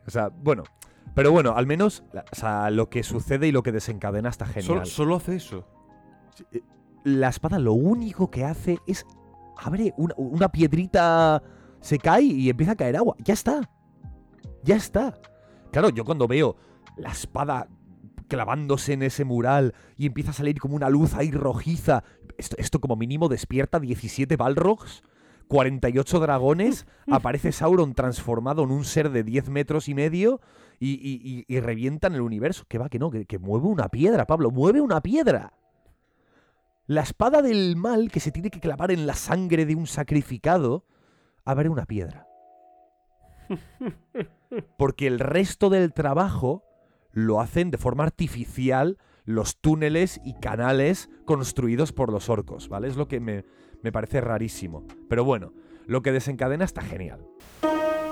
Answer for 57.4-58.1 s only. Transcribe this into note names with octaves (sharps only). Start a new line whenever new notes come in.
D#4